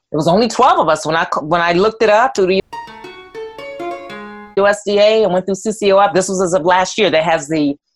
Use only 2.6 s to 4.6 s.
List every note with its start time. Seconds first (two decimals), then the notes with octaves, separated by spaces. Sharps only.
2.73 A#5
2.87 A3
3.04 F#4
3.35 A4
3.58 C#5
3.79 F4
3.91 C#5
4.10 G#3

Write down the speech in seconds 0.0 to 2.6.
it was only 12 of us when I when I looked it up through the